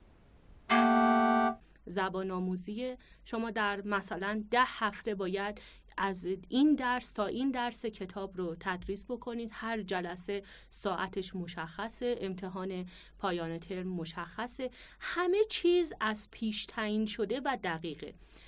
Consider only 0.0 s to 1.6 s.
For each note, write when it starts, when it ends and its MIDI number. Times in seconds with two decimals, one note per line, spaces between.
0.70 1.47 57
0.70 1.47 58
0.70 1.47 67
0.70 1.47 78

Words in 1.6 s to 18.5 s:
زبان آموزی شما در مثلا ده هفته باید از این درس تا این درس کتاب رو تدریس بکنید. هر جلسه ساعتش مشخصه امتحان پایان ترم مشخصه. همه چیز از پیش تعیین شده و دقیقه.